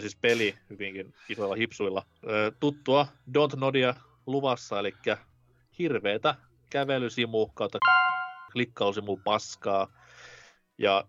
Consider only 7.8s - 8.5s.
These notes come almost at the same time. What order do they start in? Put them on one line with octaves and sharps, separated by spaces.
C6 F6 F#5